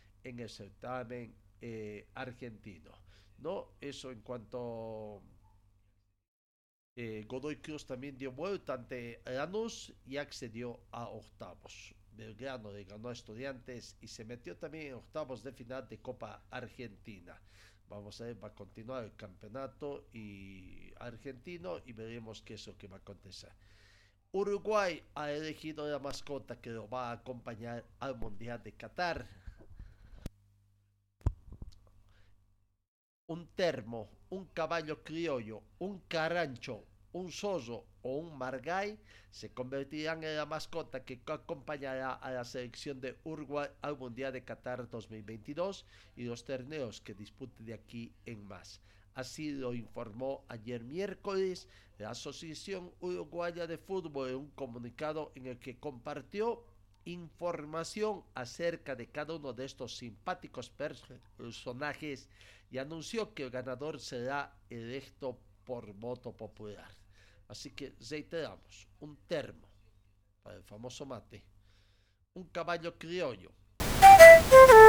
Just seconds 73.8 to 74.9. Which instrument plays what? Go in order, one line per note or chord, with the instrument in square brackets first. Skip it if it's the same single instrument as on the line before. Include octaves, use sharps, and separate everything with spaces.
[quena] G5
E5
C5
C5
A4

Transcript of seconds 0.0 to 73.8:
en el certamen eh, argentino. ¿no? Eso en cuanto eh, Godoy Cruz también dio vuelta ante Lanús y accedió a octavos. Belgrano le ganó a Estudiantes y se metió también en octavos de final de Copa Argentina. Vamos a ver, va a continuar el campeonato y argentino y veremos qué es lo que va a acontecer. Uruguay ha elegido la mascota que lo va a acompañar al Mundial de Qatar. Un termo, un caballo criollo, un carancho, un soso o un margay se convertirán en la mascota que acompañará a la selección de Uruguay al Mundial de Qatar 2022 y los torneos que dispute de aquí en más. Así lo informó ayer miércoles la Asociación Uruguaya de Fútbol en un comunicado en el que compartió información acerca de cada uno de estos simpáticos personajes y anunció que el ganador será electo por voto popular. Así que reiteramos, un termo para el famoso mate, un caballo criollo,